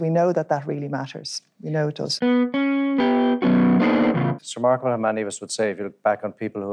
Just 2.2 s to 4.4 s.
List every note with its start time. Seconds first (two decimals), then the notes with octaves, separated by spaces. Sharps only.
2.22 B3
2.54 C#4
2.98 B3 G4
3.42 F#3 B3 C#4 F#4
3.80 A#3 B3 D4 D#4 G#4 C5
4.14 E2 A2 C#3 F4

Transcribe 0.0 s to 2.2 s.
we know that that really matters. We know it does.